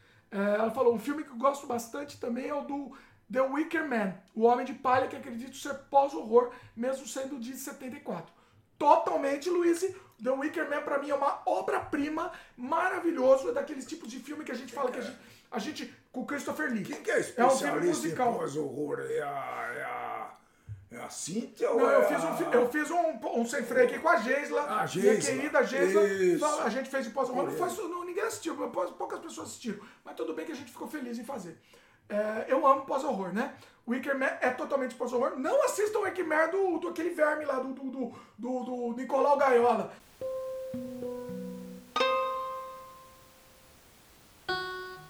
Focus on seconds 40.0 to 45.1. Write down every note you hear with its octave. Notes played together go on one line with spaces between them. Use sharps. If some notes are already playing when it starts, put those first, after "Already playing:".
C5
B3
B4
F#3
C5 D#6
F#4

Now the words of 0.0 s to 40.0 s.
É, ela falou: um filme que eu gosto bastante também é o do The Wicker Man, O Homem de Palha, que acredito ser pós-horror, mesmo sendo de 74. Totalmente, Luiz. The Wicker Man, pra mim, é uma obra-prima, maravilhoso. É daqueles tipos de filme que a gente fala que a gente a gente, com Christopher Lee. Quem que é especialista é um filme musical. pós-horror? É a, é a, é a Cíntia Não, é eu, fiz um, eu fiz um, um sem freio aqui com a Geisla. A Geisla. Minha querida Geisla. A gente fez em pós-horror. Ninguém assistiu, poucas pessoas assistiram. Mas tudo bem que a gente ficou feliz em fazer. É, eu amo pós-horror, né? Wicker Man é totalmente pós-horror. Não assistam o Wicker Man do, do aquele verme lá, do, do, do, do, Nicolau Gaiola.